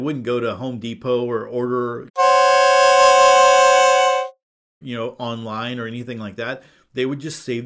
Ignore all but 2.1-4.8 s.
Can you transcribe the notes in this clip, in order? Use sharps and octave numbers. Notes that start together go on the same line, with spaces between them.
C5 C#5 F#5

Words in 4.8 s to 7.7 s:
you know, online or anything like that. They would just save